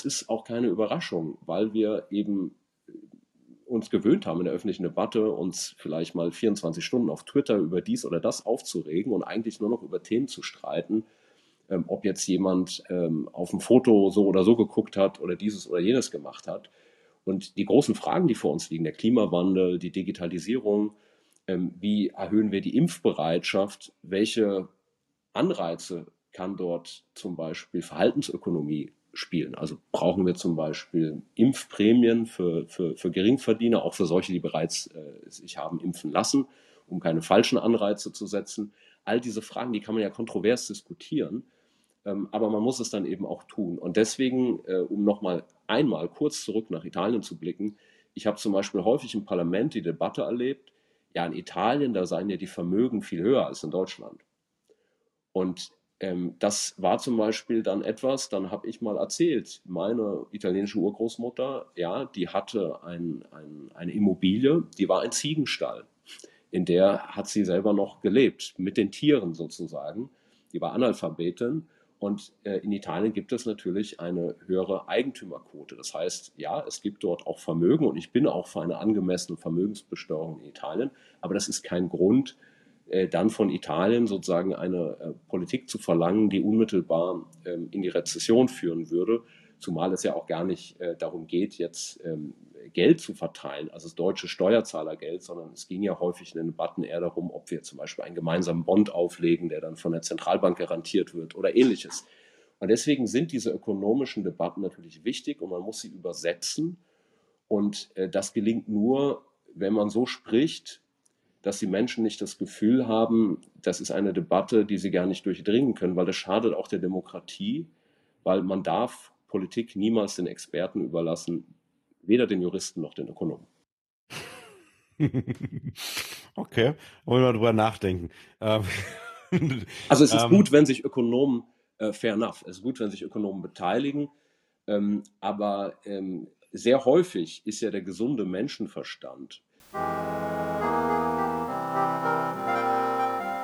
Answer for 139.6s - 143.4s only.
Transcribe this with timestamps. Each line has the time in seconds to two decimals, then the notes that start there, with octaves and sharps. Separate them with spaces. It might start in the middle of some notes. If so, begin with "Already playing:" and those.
139.73 F2 E3 G#3 G4
140.60 E2 E3 A#3 G#4
140.89 G#4
141.18 G4
141.47 C3 E3 G3 C4
141.75 G4
142.04 A#4
142.33 A#2 G3 C4
142.47 F5
142.55 G5
142.98 G5
143.20 G3 C4 F5